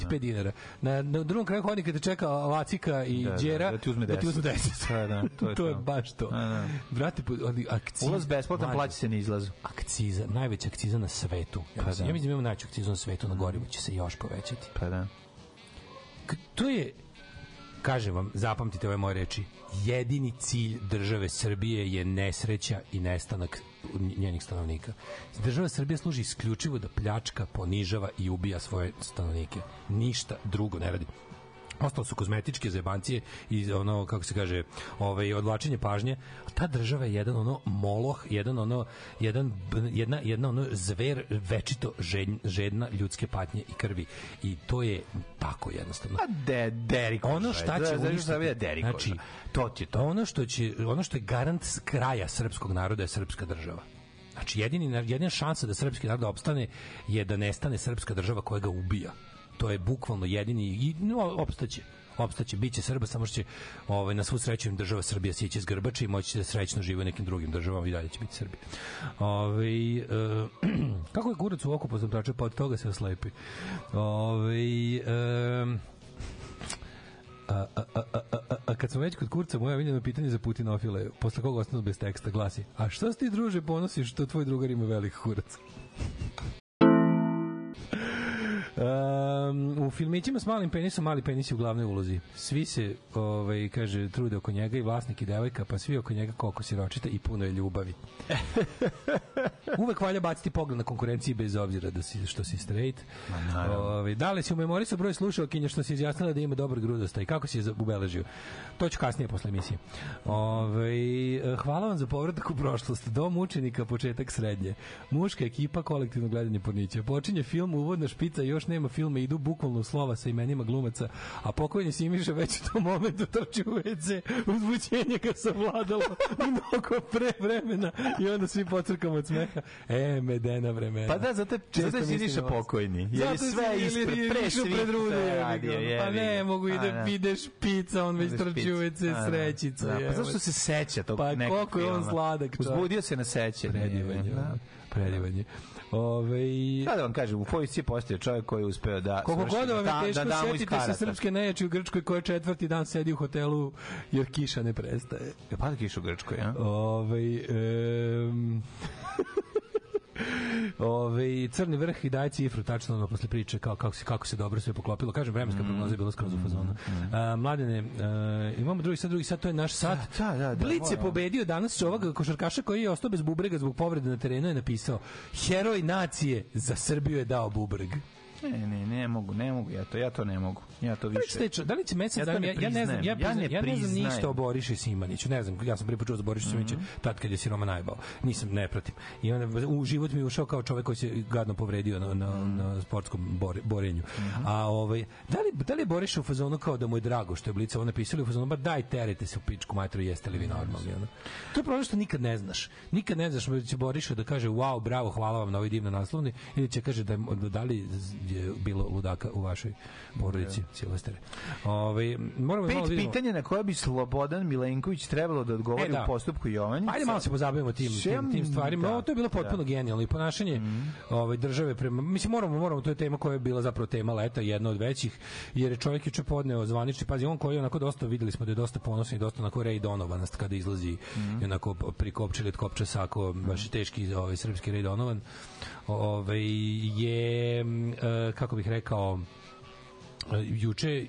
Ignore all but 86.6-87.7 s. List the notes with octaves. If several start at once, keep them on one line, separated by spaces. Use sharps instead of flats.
E3 A3 C4 E4